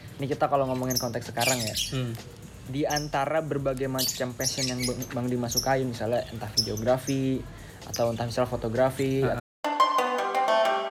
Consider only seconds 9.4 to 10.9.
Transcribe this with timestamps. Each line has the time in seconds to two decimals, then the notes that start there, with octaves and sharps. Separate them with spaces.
9.64 D4
9.80 C6
9.98 B3
10.18 G3
10.35 C4
10.48 A3
10.65 G3